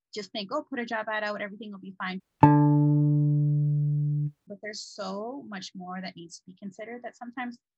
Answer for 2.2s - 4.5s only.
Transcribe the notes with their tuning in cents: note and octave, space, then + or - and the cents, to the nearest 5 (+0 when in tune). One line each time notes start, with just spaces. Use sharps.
D3 +5 A5 -10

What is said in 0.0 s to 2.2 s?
just think, oh, put a job ad out, everything will be fine.